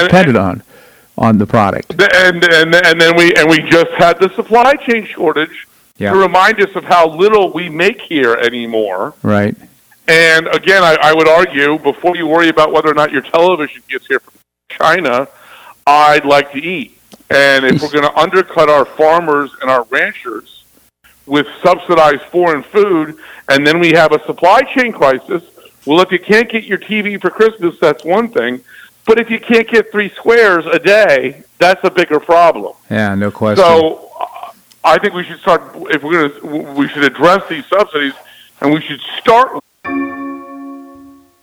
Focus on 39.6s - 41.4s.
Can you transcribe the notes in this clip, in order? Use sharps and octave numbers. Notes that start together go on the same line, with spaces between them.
C#4 F4 C#6 A6 D7